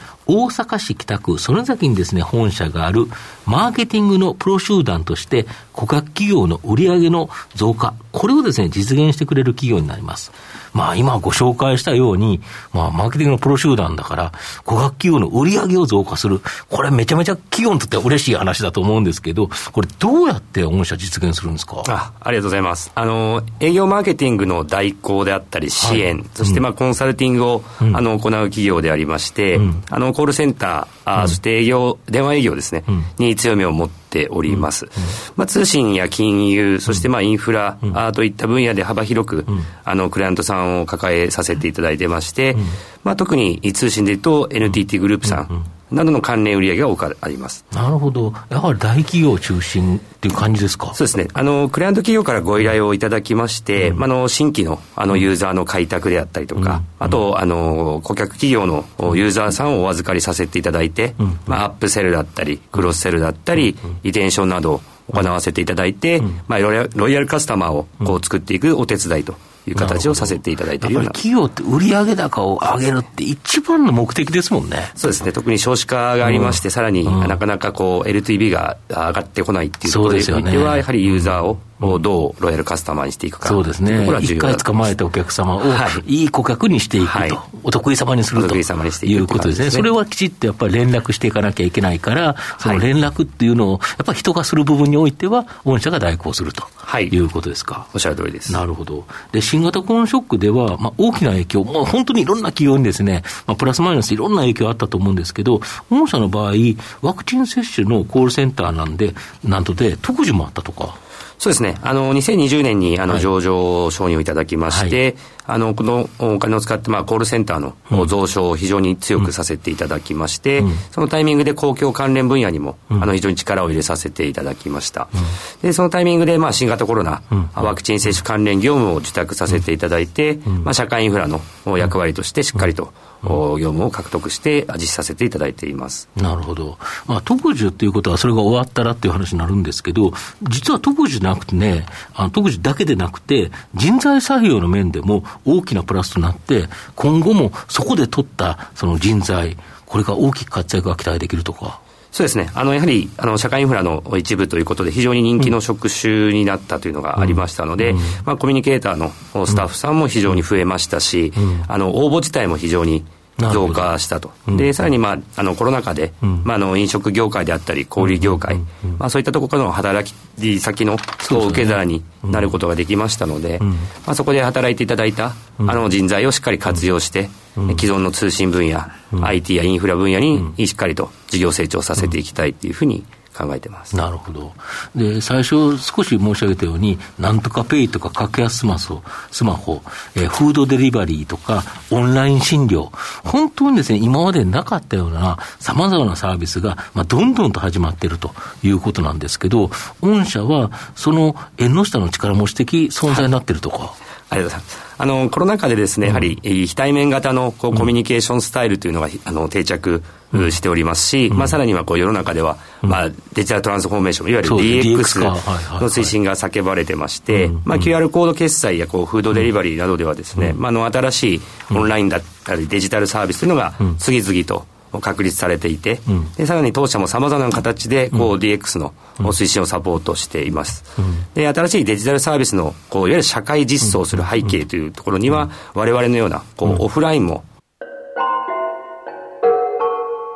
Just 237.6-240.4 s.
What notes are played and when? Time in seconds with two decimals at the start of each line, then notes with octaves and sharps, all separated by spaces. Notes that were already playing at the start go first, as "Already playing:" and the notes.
237.81 C#5
238.16 C5 G5 A#5 C6
238.48 F#4 E5
239.07 C#5 G#5
239.43 G#4 A#4 C#5 F#5
239.79 A#4 A5 C#6